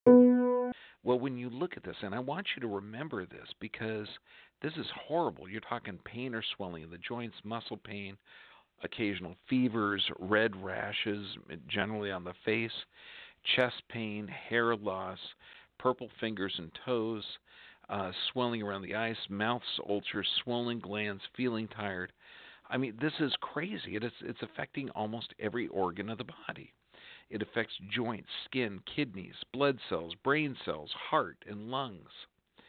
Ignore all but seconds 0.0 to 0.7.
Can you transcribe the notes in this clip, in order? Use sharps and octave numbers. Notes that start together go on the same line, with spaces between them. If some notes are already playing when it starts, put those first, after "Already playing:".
B3